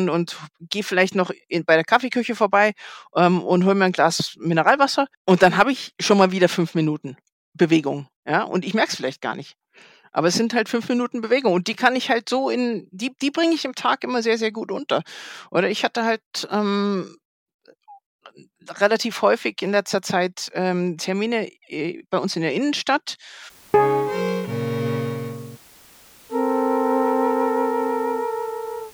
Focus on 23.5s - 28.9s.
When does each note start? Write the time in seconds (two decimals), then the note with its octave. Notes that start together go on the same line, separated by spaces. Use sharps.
23.74 C#3 C#4 D#4 G#4
24.08 F#3 A#4 C5
24.48 A#2 C#3 A#4
26.31 C4 A4 A#4